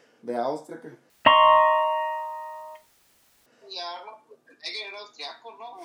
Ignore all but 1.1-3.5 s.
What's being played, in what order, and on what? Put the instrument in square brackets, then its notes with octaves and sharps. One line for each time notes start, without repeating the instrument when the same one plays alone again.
[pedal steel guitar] D#5 A#5 C6 C#6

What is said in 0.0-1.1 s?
de Austria. Que,